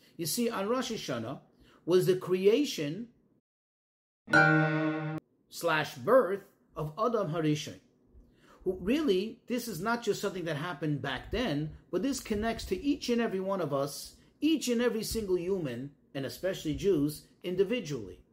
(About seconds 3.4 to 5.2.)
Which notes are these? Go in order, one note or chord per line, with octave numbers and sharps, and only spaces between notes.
D#3 D#4 D5 G5 F6 F#6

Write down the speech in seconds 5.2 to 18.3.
slash birth of Adam Harishon. Really, this is not just something that happened back then, but this connects to each and every one of us, each and every single human, and especially Jews, individually.